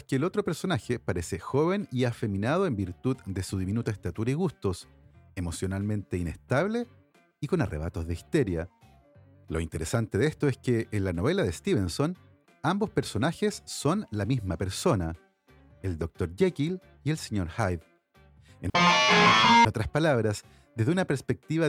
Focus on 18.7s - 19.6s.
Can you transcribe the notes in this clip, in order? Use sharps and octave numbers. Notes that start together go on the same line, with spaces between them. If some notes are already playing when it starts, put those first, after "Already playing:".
F3
D#5 A5
F3 G#4
A2
A#3